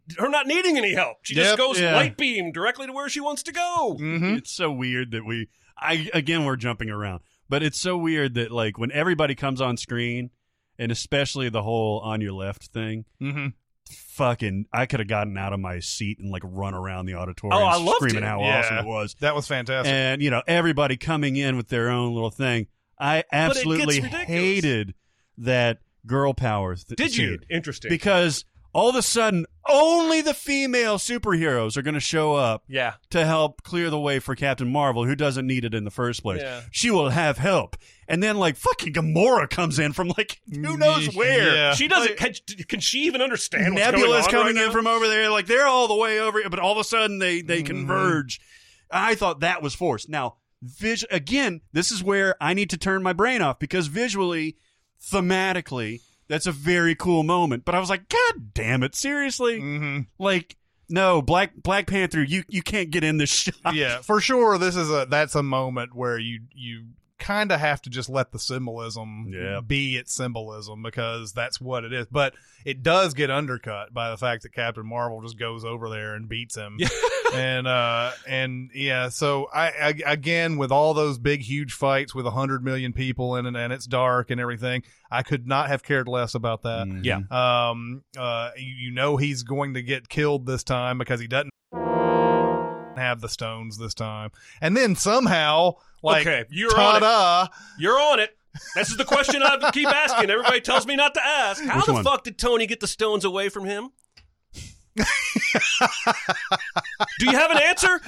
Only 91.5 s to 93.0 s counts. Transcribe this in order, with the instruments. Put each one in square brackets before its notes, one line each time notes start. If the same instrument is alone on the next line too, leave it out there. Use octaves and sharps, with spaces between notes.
[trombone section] D#2 E3 F3 A#3